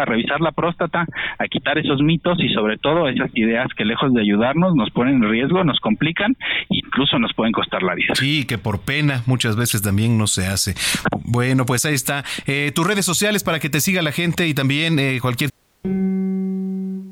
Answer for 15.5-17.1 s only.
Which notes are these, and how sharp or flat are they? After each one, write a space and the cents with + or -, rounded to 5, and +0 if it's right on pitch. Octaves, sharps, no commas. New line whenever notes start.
F#3 +45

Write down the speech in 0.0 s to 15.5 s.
revisar la próstata, a quitar esos mitos y sobre todo esas ideas que lejos de ayudarnos nos ponen en riesgo, nos complican incluso nos pueden costar la vida. Sí, que por pena muchas veces también no se hace. Bueno, pues ahí está. Eh, tus redes sociales para que te siga la gente y también eh, cualquier